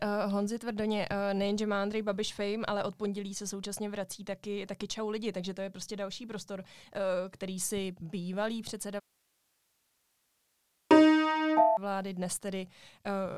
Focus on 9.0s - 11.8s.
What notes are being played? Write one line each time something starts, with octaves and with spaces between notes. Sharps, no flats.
D#4
E5 F5 A5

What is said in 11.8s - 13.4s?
vlády, dnes tedy uh,